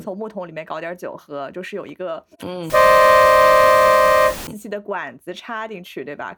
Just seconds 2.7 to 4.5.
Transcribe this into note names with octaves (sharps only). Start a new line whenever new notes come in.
C5 D5 D#5